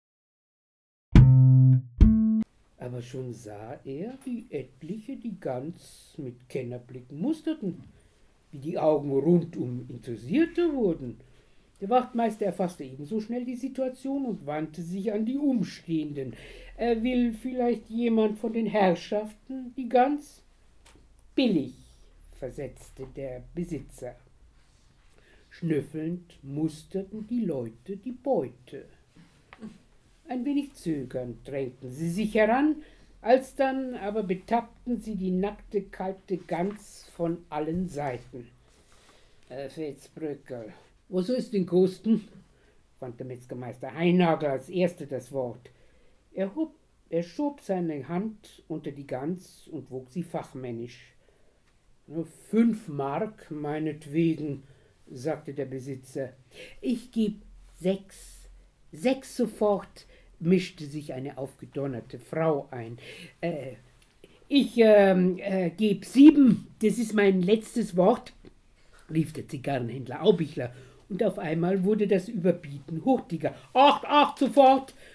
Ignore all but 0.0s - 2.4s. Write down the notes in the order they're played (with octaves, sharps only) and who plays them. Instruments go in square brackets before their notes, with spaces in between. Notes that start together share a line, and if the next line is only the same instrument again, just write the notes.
[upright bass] C3
A3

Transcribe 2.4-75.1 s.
aber schon sah er, wie etliche die ganz mit Kennerblicken musterten, wie die Augen rundum interessierter wurden, der Wachtmeister erfasste ebenso schnell die Situation und wandte sich an die Umstehenden. Er will vielleicht jemand von den Herrschaften die Gans? Billig, versetzte der Besitzer. Schnüffelnd musterten die Leute die Beute. Ein wenig zögernd drängten sie sich heran, alsdann aber betappten sie die nackte, kalte Gans von allen Seiten. Äh, Fitzbrückel, soll es denn kosten? fand der Metzgermeister Heinagel als Erster das Wort. Er, hob, er schob seine Hand unter die Gans und wog sie fachmännisch. Nur fünf Mark, meinetwegen, sagte der Besitzer. Ich geb sechs, sechs sofort, mischte sich eine aufgedonnerte Frau ein. Äh, ich ähm, äh, geb sieben, das ist mein letztes Wort, rief der Zigarrenhändler Aubichler und auf einmal wurde das Überbieten hurtiger. Acht, acht, sofort,